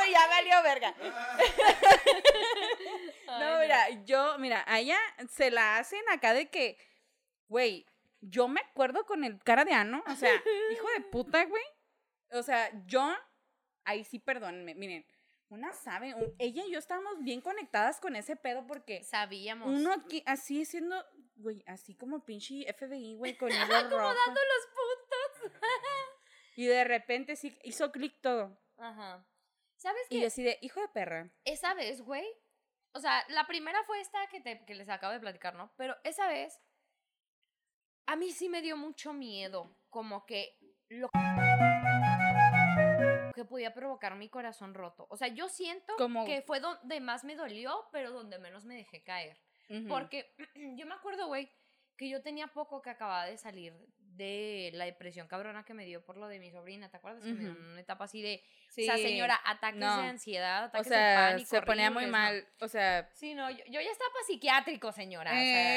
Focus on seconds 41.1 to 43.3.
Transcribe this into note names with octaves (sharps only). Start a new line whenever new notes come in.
F#3 G#5
B2 F#5
B3 F5
B2 F#5
G#5
F#3
F#5
B2
G#5
F3 F#5
F5
A#2 D#5
B3 C#5